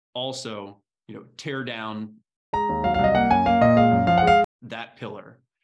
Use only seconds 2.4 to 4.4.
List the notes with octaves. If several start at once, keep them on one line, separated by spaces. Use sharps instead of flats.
G#3 A#5
D#2
F#3 F5
C2 F5
D#5
A#3 F#5
F#2 G#5
A#3 F5
A#2 D#5
G#3 F5
F#2
F3 F5
G#3 F#5
F5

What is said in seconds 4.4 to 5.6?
that pillar